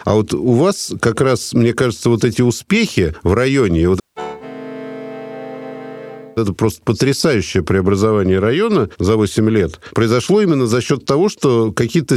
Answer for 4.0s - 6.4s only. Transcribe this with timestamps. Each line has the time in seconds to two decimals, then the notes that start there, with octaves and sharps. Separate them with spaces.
4.18 D2 E3 F#3 A4 F#5
4.42 C3 D#3 A3 C4